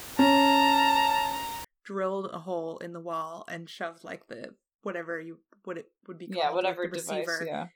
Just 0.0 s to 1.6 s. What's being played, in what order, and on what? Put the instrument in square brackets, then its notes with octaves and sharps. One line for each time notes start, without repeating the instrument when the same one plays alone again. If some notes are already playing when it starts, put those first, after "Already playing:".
[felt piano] C#4 [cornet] A5 [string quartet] A#5